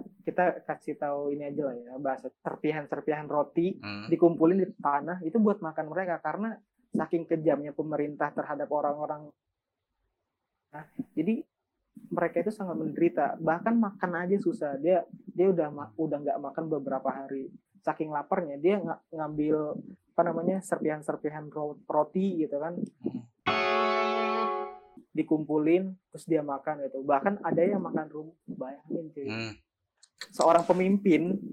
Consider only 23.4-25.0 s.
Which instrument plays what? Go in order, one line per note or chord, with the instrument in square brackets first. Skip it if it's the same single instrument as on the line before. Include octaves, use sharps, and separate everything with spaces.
[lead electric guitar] A3 [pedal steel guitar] F#4 G#4 C#5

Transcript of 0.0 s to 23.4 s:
kita kasih tahu ini aja lah ya bahasa serpihan-serpihan roti Hmm. dikumpulin di tanah itu buat makan mereka. Karena saking kejamnya pemerintah terhadap orang-orang nah, jadi mereka itu sangat menderita. Bahkan makan aja susah. Dia dia udah udah nggak makan beberapa hari. Saking laparnya dia nga- ngambil apa namanya serpihan-serpihan ro- roti gitu kan Hmm.